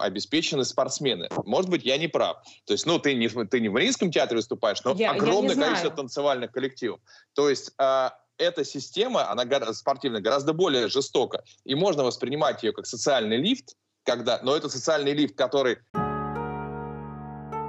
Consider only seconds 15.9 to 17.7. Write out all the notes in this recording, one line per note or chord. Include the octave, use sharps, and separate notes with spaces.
D2 D3 F#3 A3 G#4
A#4
A4